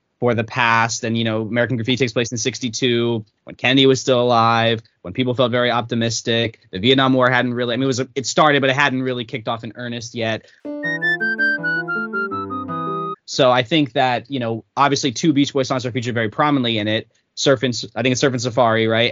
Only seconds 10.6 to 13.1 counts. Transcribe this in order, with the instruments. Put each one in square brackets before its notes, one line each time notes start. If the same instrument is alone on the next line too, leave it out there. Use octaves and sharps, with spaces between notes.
[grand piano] D4
[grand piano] E3 [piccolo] A#6
[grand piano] F4 [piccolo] A6
[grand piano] A3 [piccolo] G6
[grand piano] D4 [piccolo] G6
[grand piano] E3
[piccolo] F#6
[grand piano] F4
[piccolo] F6
[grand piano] A3
[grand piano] G3 [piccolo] F6
[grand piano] G2 [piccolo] E6
[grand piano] C4 [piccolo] D#6
[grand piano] E3 [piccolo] D#6
[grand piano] G3